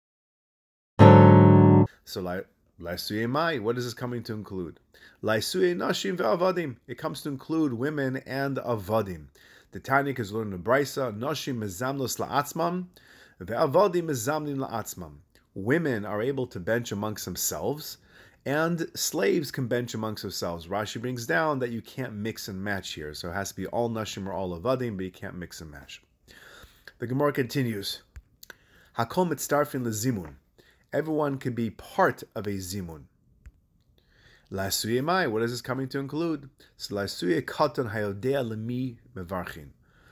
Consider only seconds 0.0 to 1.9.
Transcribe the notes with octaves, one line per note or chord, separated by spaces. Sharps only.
G#2 D3 F3 F#3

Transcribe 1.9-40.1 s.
So Laisuye mai, what is this coming to include? Laisuye nashim ve'avadim. It comes to include women and avadim. The Tanya is learned in Brisa, nashim mezamlos la'atzmam, ve'avadim mezamlim la'atzmam. Women are able to bench amongst themselves, and slaves can bench amongst themselves. Rashi brings down that you can't mix and match here, so it has to be all nashim or all avadim, but you can't mix and match. The Gemara continues. Hakol mitztarfin lezimun. Everyone can be part of a zimun. Lasuye mai, what is this coming to include? Lasuye katan hayodea lemi mevarchin.